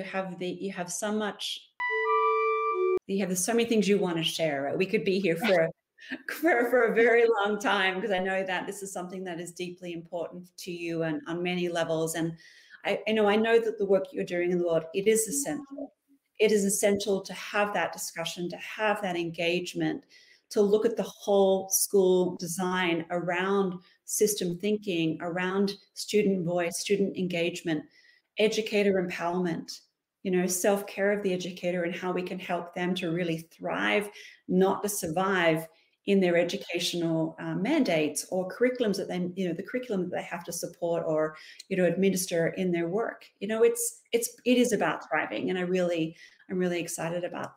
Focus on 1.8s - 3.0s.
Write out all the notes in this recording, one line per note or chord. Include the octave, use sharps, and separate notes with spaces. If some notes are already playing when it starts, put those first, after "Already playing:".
Already playing: B5
A4
D6
F#4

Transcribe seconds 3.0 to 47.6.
you have so many things you want to share. Right? We could be here for for, for a very long time because I know that this is something that is deeply important to you and on many levels. And I, I know I know that the work you're doing in the world it is essential. It is essential to have that discussion, to have that engagement, to look at the whole school design around system thinking, around student voice, student engagement educator empowerment, you know, self care of the educator and how we can help them to really thrive, not to survive in their educational uh, mandates or curriculums that they, you know, the curriculum that they have to support or, you know, administer in their work. You know, it's it's it is about thriving, and I really I'm really excited about